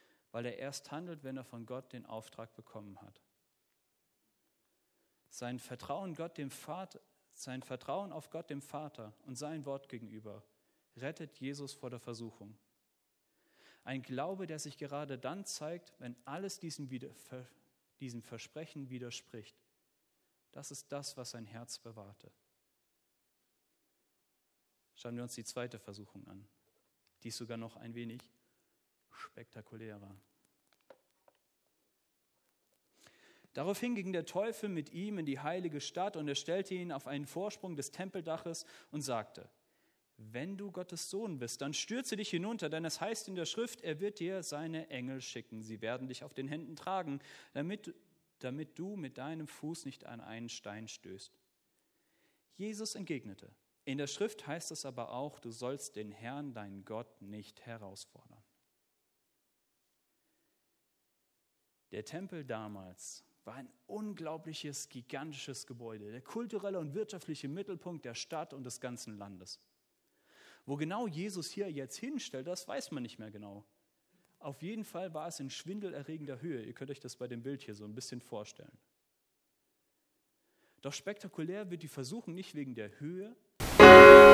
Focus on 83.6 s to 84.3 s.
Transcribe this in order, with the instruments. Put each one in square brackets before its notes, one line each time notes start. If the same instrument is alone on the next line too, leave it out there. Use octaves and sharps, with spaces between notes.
[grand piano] G#3 C#4 F#4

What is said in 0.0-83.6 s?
weil er erst handelt, wenn er von Gott den Auftrag bekommen hat. Sein Vertrauen, Gott dem Vater, sein Vertrauen auf Gott dem Vater und sein Wort gegenüber rettet Jesus vor der Versuchung. Ein Glaube, der sich gerade dann zeigt, wenn alles diesem, diesem Versprechen widerspricht. Das ist das, was sein Herz bewahrte. Schauen wir uns die zweite Versuchung an. Die ist sogar noch ein wenig spektakulärer. Daraufhin ging der Teufel mit ihm in die heilige Stadt und er stellte ihn auf einen Vorsprung des Tempeldaches und sagte, wenn du Gottes Sohn bist, dann stürze dich hinunter, denn es heißt in der Schrift, er wird dir seine Engel schicken. Sie werden dich auf den Händen tragen, damit, damit du mit deinem Fuß nicht an einen Stein stößt. Jesus entgegnete, in der Schrift heißt es aber auch, du sollst den Herrn, deinen Gott, nicht herausfordern. Der Tempel damals war ein unglaubliches, gigantisches Gebäude, der kulturelle und wirtschaftliche Mittelpunkt der Stadt und des ganzen Landes. Wo genau Jesus hier jetzt hinstellt, das weiß man nicht mehr genau. Auf jeden Fall war es in schwindelerregender Höhe. Ihr könnt euch das bei dem Bild hier so ein bisschen vorstellen. Doch spektakulär wird die Versuchung nicht wegen der Höhe,